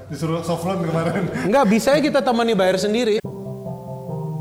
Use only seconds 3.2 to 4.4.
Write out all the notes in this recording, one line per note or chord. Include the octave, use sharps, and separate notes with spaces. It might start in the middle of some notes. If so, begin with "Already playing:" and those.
C3 G3
C3
C3 F3
C3
C3 D#3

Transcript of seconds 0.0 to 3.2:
disuruh soft loan kemarin Enggak, bisa ya kita temani bayar sendiri.